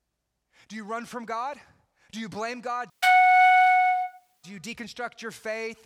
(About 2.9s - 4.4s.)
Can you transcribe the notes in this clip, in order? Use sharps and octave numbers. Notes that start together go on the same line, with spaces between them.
F#5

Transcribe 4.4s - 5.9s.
Do you deconstruct your faith?